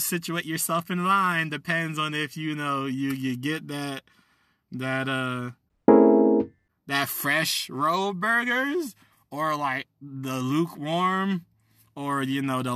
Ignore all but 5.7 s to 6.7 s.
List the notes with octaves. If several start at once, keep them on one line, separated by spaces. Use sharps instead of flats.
A3 C4 C#4 E4 G#4 A#4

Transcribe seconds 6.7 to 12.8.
that fresh roll burgers or like the lukewarm or you know the